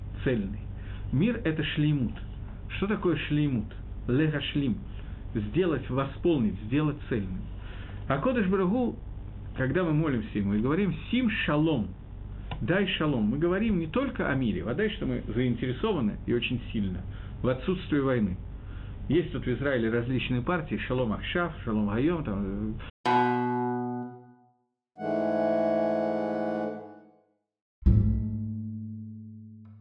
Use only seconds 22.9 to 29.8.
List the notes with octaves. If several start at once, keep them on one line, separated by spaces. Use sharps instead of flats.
B2
G#2 E3 G#3 A3 F#5
G#2 A3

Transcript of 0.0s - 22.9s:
цельный. Мир– это шлеймут. Что такое шлеймут? Лега шлим– сделать, восполнить, сделать цельным. А Кодыш Брагу, когда мы молимся ему и говорим «сим шалом», дай шалом. Мы говорим не только о мире, а дай, что мы заинтересованы и очень сильно в отсутствии войны. Есть тут в Израиле различные партии, Шалом Ахшав, Шалом Гайом, там, э,